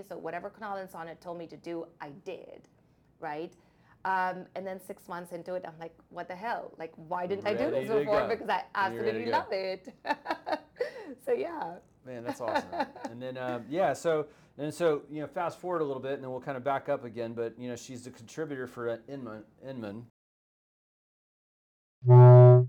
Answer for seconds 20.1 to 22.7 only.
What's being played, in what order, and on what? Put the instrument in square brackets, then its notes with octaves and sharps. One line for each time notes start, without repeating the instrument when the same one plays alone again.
[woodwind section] B2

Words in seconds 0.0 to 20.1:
So whatever Kunal and Sonnet told me to do, I did, right? Um, and then six months into it, I'm like, what the hell? Like, why didn't I do this before? go. Because I ready absolutely love it. so yeah. Man, that's awesome. and then um, yeah, so and so you know, fast forward a little bit, and then we'll kind of back up again. But you know, she's a contributor for uh, Inman, Inman.